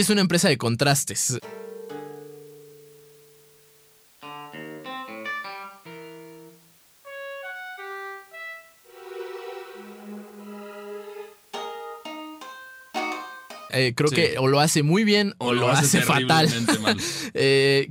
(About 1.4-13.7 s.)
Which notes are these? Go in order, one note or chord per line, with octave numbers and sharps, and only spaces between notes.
G3 A3 A#4 F5
D3 G#4 F#5
D3
D#2
C4
A2
D5
G3
E3 A#4
C#5
F#5
G4
E5
F#4 G4 A#4 B4 E6
G#3
G#4 D#5 B5 E6 F6
G#4 A4 D#6
G#4 A#4 D#5
D#4
C5
D#4 F#4 D5 D#5
C5
D#5